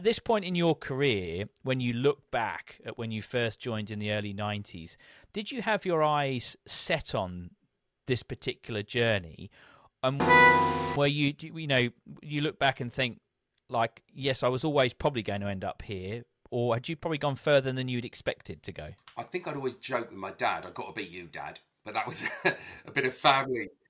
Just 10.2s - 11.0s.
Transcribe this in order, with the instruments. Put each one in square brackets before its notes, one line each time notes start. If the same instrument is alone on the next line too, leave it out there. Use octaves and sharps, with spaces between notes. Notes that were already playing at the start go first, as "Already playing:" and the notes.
Already playing: [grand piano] F2 D#3 F#3 B3 F4
[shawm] B4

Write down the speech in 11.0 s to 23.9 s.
where you, you know, you look back and think, like, yes, I was always probably going to end up here, or had you probably gone further than you'd expected to go? I think I'd always joke with my dad, I've got to beat you, Dad," but that was a bit of family